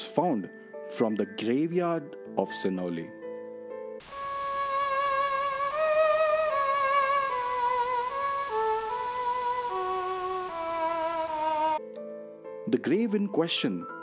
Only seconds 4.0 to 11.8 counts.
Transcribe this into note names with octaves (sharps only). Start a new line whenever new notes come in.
C#5
D#5
C#5
B4
C#5
A4
B4
F#4
E4
D#4